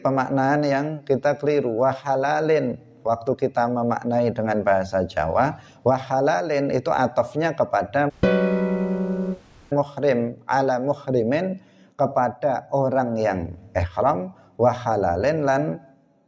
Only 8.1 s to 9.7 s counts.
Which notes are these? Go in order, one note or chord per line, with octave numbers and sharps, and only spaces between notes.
F#3 G3 C#4 B4 D#5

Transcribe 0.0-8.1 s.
pemaknaan yang kita keliru. Wahalalin waktu kita memaknai dengan bahasa Jawa, wahalalin itu atofnya kepada